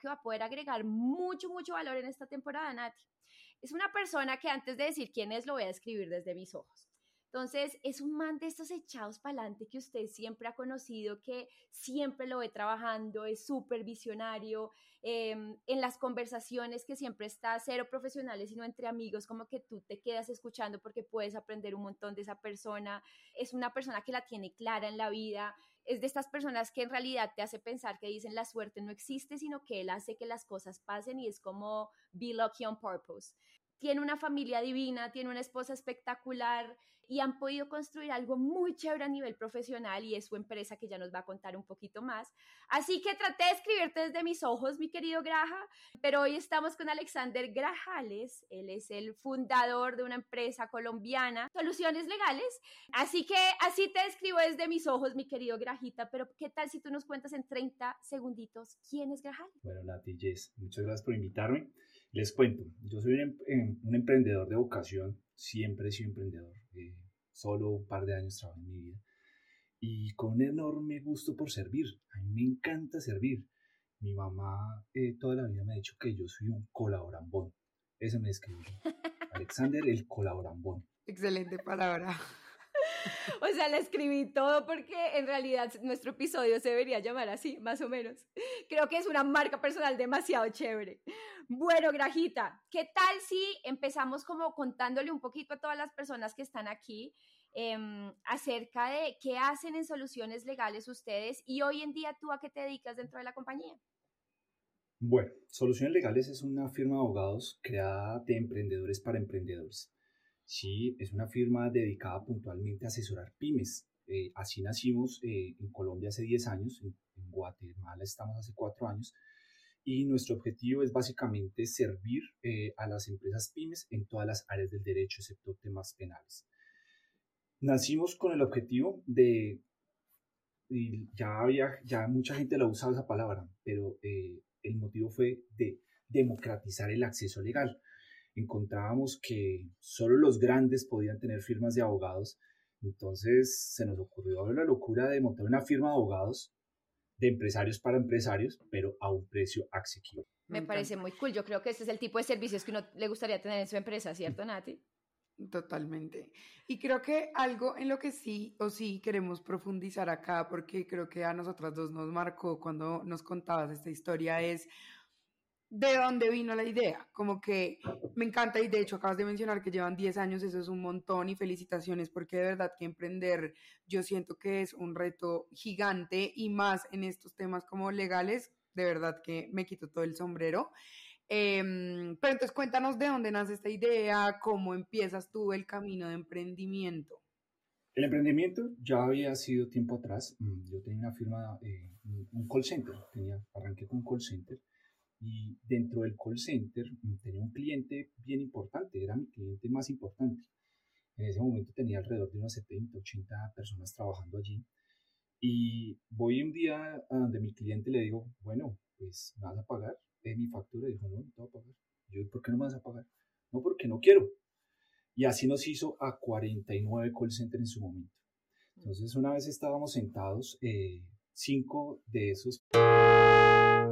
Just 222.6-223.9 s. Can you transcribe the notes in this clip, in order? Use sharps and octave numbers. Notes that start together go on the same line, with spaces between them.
A#2 G#4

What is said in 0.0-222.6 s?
que va a poder agregar mucho, mucho valor en esta temporada, Nati. Es una persona que antes de decir quién es, lo voy a escribir desde mis ojos. Entonces, es un man de estos echados para adelante que usted siempre ha conocido, que siempre lo ve trabajando, es súper visionario, em, en las conversaciones que siempre está cero profesionales, sino entre amigos, como que tú te quedas escuchando porque puedes aprender un montón de esa persona. Es una persona que la tiene clara en la vida, es de estas personas que en realidad te hace pensar que dicen la suerte no existe, sino que él hace que las cosas pasen y es como be lucky on purpose tiene una familia divina, tiene una esposa espectacular y han podido construir algo muy chévere a nivel profesional y es su empresa que ya nos va a contar un poquito más. Así que traté de escribirte desde mis ojos, mi querido Graja, pero hoy estamos con Alexander Grajales. Él es el fundador de una empresa colombiana, Soluciones Legales. Así que así te escribo desde mis ojos, mi querido Grajita, pero ¿qué tal si tú nos cuentas en 30 segunditos quién es Grajales? Bueno, Nati, Jess, muchas gracias por invitarme. Les cuento, yo soy un, em, un emprendedor de vocación, siempre he sido emprendedor, eh, solo un par de años trabajo en mi vida, y con un enorme gusto por servir, a mí me encanta servir. Mi mamá eh, toda la vida me ha dicho que yo soy un colaborambón, ese me describe. Alexander el colaborambón. Excelente palabra. O sea, le escribí todo porque en realidad nuestro episodio se debería llamar así, más o menos. Creo que es una marca personal demasiado chévere. Bueno, Grajita, ¿qué tal si empezamos como contándole un poquito a todas las personas que están aquí em, acerca de qué hacen en soluciones legales ustedes y hoy en día tú a qué te dedicas dentro de la compañía? Bueno, Soluciones Legales es una firma de abogados creada de emprendedores para emprendedores. Sí, es una firma dedicada puntualmente a asesorar pymes. Eh, así nacimos eh, en Colombia hace 10 años, Guatemala estamos hace 4 años, y nuestro objetivo es básicamente servir eh, a las empresas pymes en todas las áreas del derecho, excepto temas penales. Nacimos con el objetivo de, y ya había, ya mucha gente lo ha usado esa palabra, pero el motivo fue de democratizar el acceso legal encontrábamos que solo los grandes podían tener firmas de abogados. Entonces se nos ocurrió la locura de montar una firma de abogados de empresarios para empresarios, pero a un precio asequible. Me parece muy cool. Yo creo que este es el tipo de servicios que uno le gustaría tener en su empresa, ¿cierto, Nati? Totalmente. Y creo que algo en lo que sí o sí queremos profundizar acá, porque creo que a nosotras dos nos marcó cuando nos contabas esta historia, es de dónde vino la idea. Como que me encanta y de hecho acabas de mencionar que llevan 10 años, eso es un montón y felicitaciones porque de verdad que emprender yo siento que es un reto gigante y más en estos temas como legales, de verdad que me quito todo el sombrero. Em, pero entonces cuéntanos de dónde nace esta idea, cómo empiezas tú el camino de emprendimiento. El emprendimiento ya había sido tiempo atrás. Mm, yo tenía una firma, eh, un call center, tenía, arranqué con un call center y dentro del call center mm, tenía un cliente bien importante, era mi cliente más importante. En ese momento tenía alrededor de unas 70, 80 personas trabajando allí. Y voy un día a donde mi cliente le digo, bueno, pues me vas a pagar, es mi factura. Y dijo, no, no te voy a pagar. yo, ¿por qué no me vas a pagar? No, porque no quiero. Y así nos hizo a 49 call centers en su momento. Entonces, una vez estábamos sentados, eh, cinco de esos